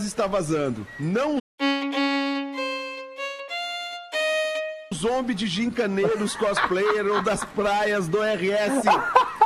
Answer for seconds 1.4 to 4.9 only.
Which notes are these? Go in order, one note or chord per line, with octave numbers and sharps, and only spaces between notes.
C#4
C#4
C5
C#5
F5
D#5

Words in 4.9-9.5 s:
zombe de gincaneiros cosplayer ou das praias do RS.